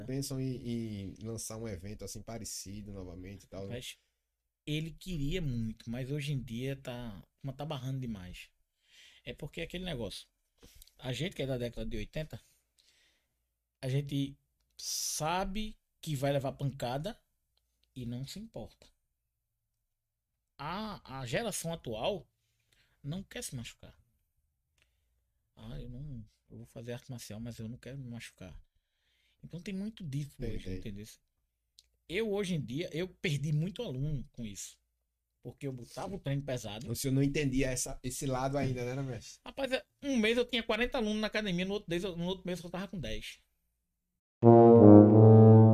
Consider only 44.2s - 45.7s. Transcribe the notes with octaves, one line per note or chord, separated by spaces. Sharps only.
A#2
G#2
A2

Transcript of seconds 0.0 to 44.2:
pensam em, em lançar um evento assim parecido novamente e tal. né? Ele queria muito, mas hoje em dia tá, uma tá barrando demais. É porque aquele negócio. A gente que é da década de 80, a gente sabe que vai levar pancada e não se importa. A, a geração atual não quer se machucar. Ah, eu não. Eu vou fazer arte marcial, mas eu não quero me machucar. Então tem muito disso hoje, entendeu? Eu hoje em dia, eu perdi muito aluno com isso. Porque eu botava o treino pesado. O senhor não entendia essa, esse lado ainda, né, mestre? Rapaz, é, um mês eu tinha 40 alunos na academia, no outro mês, eu- no outro mês eu tava com 10.